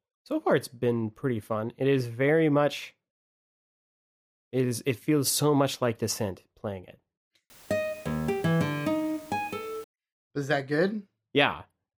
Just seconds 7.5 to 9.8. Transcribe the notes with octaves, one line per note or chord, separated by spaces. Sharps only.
D#5
D#2
G4
E3
D3
D#4
G#5
A4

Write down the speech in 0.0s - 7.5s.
so far it's been pretty fun. It is very much it is it feels so much like Descent playing it.